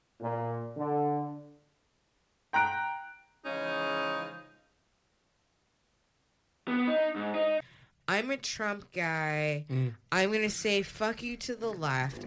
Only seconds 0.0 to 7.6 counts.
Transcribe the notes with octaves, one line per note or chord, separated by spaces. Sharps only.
A#2
D3
G5 A#5 F#6 D7
C#3 E3 F3 G#3 C#4 D#4
B3
D#4
G#2
D#4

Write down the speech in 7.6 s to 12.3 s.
I'm a Trump guy. Mm. I'm gonna say fuck you to the left.